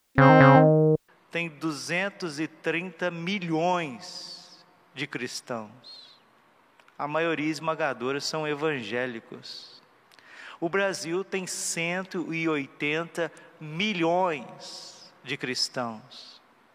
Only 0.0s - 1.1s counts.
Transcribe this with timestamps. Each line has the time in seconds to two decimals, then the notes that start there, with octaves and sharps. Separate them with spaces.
0.18 C#3 C4
0.29 D#3
0.40 C#3
0.56 D#3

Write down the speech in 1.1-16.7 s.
têm 230 milhões de cristãos. A maioria esmagadora são evangélicos. O Brasil tem 180 milhões de cristãos.